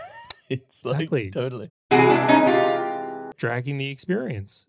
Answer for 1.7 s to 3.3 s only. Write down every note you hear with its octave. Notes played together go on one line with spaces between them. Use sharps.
C3 E3 G#3 F#4 G#4
D4 E4
C#4 D#4
F4 G4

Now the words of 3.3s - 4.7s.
Dragging the experience.